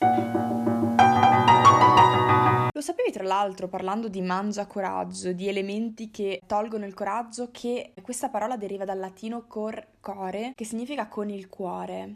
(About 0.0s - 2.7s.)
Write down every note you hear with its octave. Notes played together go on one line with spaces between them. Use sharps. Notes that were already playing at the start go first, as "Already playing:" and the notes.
A#2 F#5
A#2
A#2
A#2
A#2
A#2
B2 G5
B2
G5
B2
B2 A#5
B2 C#6
B2 B5
B2 A#5
B2
B2
B2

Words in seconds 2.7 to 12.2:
Lo sapevi tra l'altro parlando di mangia coraggio, di elementi che tolgono il coraggio, che questa parola deriva dal latino cor core, che significa con il cuore.